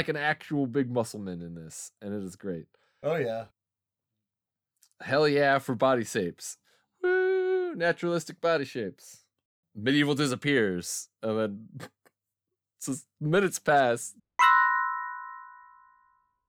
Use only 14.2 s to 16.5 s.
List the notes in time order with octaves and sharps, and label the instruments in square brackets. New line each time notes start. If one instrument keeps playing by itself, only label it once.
[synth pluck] B5 C6 E6 F#6 A#6